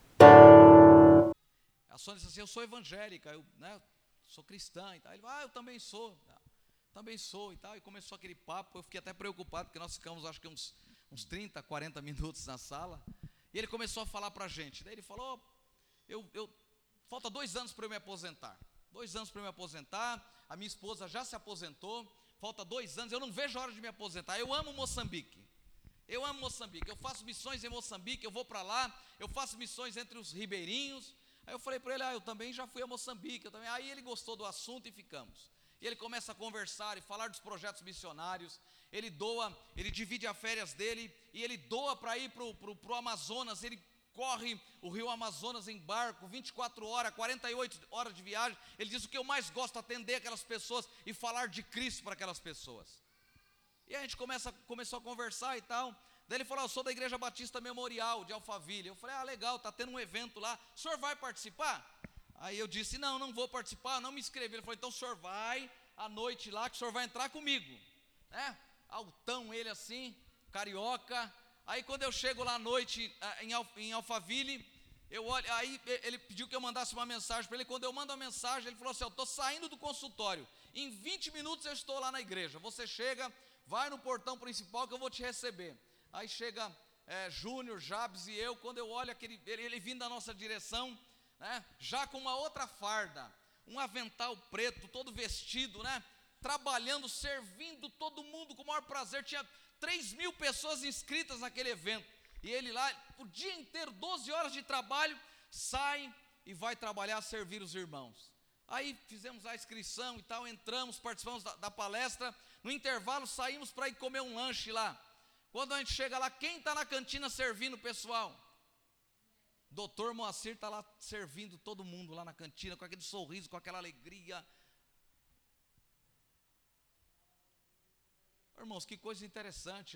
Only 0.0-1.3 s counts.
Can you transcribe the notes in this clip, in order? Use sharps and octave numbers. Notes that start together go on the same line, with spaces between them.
F#2 A2 D3 D4